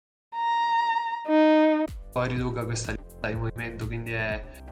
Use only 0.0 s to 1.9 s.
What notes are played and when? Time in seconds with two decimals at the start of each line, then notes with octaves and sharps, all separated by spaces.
0.36 A#5
1.28 D#4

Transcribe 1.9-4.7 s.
poi riduca questa libertà di movimento, quindi è,